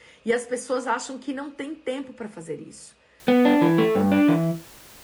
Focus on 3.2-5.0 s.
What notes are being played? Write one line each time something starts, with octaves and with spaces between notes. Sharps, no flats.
B3
D4
E3
A3
G2
D4
E3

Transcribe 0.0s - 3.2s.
E as pessoas acham que não tem tempo para fazer isso.